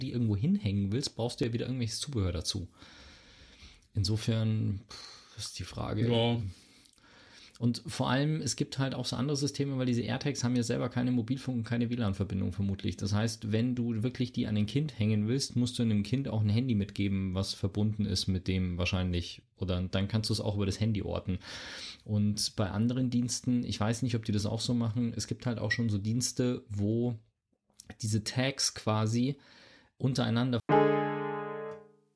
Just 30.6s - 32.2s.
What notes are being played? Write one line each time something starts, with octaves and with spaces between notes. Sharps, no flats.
D3 G#3 G#4 A4